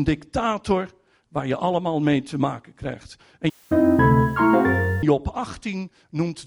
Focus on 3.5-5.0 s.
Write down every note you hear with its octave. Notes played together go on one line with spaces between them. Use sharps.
F2 C4 D#4 E4 D#5
D2 C3 A3 A4 B5 G#6
A3 E4 A#5 C6 C#6 F6
C4 F#4 G#4 C5 F5
F#2 A#4 A6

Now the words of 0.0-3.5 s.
dictator waar je allemaal mee te maken krijgt. En